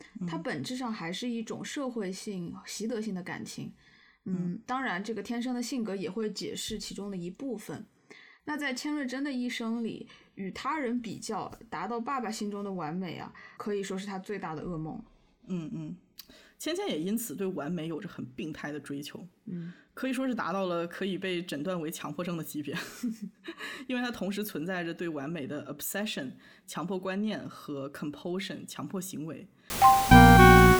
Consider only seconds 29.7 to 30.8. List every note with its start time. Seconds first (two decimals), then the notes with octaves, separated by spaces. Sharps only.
29.82 G5 C6
30.11 A#1 A#3 B3 G5
30.38 F#4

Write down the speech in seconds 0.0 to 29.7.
它本质上还是一种社会性、习得性的感情，嗯，当然，这个天生的性格也会解释其中的一部分。那在千瑞珍的一生里，与他人比较，达到爸爸心中的完美啊，可以说是他最大的噩梦。嗯嗯。芊芊也因此对完美有着很病态的追求，嗯，可以说是达到了可以被诊断为强迫症的级别，因为它同时存在着对完美的 obsession 强迫观念和 compulsion 强迫行为。